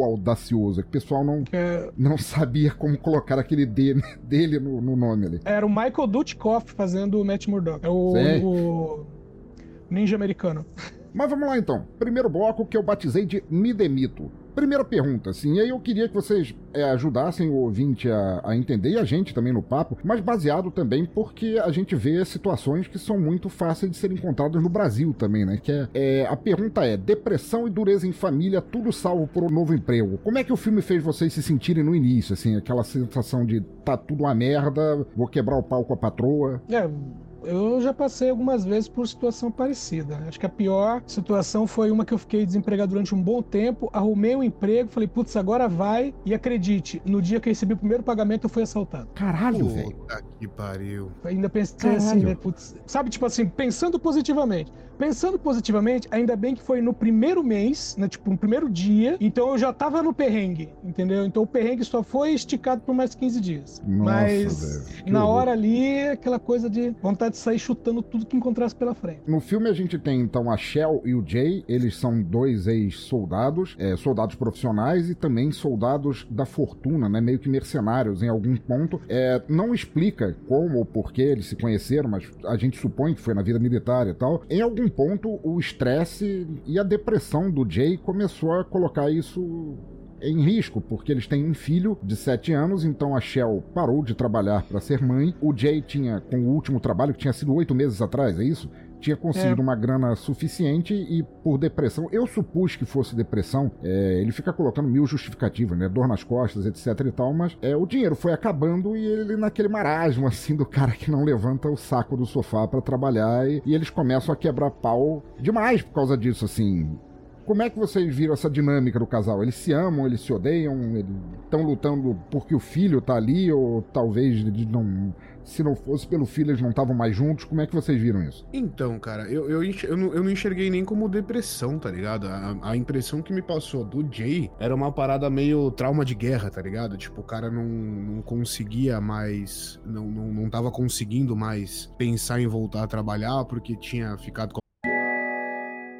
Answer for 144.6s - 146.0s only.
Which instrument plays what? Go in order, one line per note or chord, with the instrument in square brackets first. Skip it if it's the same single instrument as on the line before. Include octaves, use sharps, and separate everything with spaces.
[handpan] B3 F#4 G#4 [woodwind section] D5 D#5 G#5 [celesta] B6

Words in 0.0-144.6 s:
audacioso. Que o pessoal não, É, não sabia como colocar aquele D dele no, no nome ali. era o Michael Dudikoff fazendo o Matt Murdock. É o, o ninja americano. Mas vamos lá então. Primeiro bloco que eu batizei de Me Demito. Primeira pergunta, assim, e aí eu queria que vocês é, ajudassem o ouvinte a, a entender e a gente também no papo, mas baseado também porque a gente vê situações que são muito fáceis de serem encontradas no Brasil também, né? Que é, é, a pergunta é: depressão e dureza em família, tudo salvo por um novo emprego. Como é que o filme fez vocês se sentirem no início, assim, aquela sensação de tá tudo uma merda, vou quebrar o pau com a patroa? É, Eu já passei algumas vezes por situação parecida. Acho que a pior situação foi uma que eu fiquei desempregado durante um bom tempo, arrumei um emprego, falei, putz, agora vai. E acredite, no dia que eu recebi o primeiro pagamento, eu fui assaltado. Caralho, velho. Puta que pariu. Ainda pensei Caralho. assim, né? Putz, sabe, tipo assim, pensando positivamente. Pensando positivamente, ainda bem que foi no primeiro mês, né? Tipo, no primeiro dia. Então eu já tava no perrengue, entendeu? Então o perrengue só foi esticado por mais 15 dias. Nossa, Mas velho, na horror. hora ali, aquela coisa de vontade de sair chutando tudo que encontrasse pela frente. No filme a gente tem então a Shell e o Jay, eles são dois ex-soldados, é, soldados profissionais e também soldados da fortuna, né, meio que mercenários em algum ponto. É, não explica como ou por que eles se conheceram, mas a gente supõe que foi na vida militar e tal. Em algum ponto o estresse e a depressão do Jay começou a colocar isso em risco, porque eles têm um filho de 7 anos, então a Shell parou de trabalhar para ser mãe. O Jay tinha, com o último trabalho, que tinha sido oito meses atrás, é isso? Tinha conseguido É. uma grana suficiente e por depressão, eu supus que fosse depressão, é, ele fica colocando mil justificativas, né? Dor nas costas, etc e tal, mas é, o dinheiro foi acabando e ele naquele marasmo, assim, do cara que não levanta o saco do sofá para trabalhar e, e eles começam a quebrar pau demais por causa disso, assim. Como é que vocês viram essa dinâmica do casal? Eles se amam, eles se odeiam, estão lutando porque o filho tá ali, ou talvez não. Se não fosse pelo filho, eles não estavam mais juntos. Como é que vocês viram isso? Então, cara, eu, eu, eu, não, eu não enxerguei nem como depressão, tá ligado? A, a impressão que me passou do Jay era uma parada meio trauma de guerra, tá ligado? Tipo, o cara não, não conseguia mais. Não, não, não tava conseguindo mais pensar em voltar a trabalhar porque tinha ficado com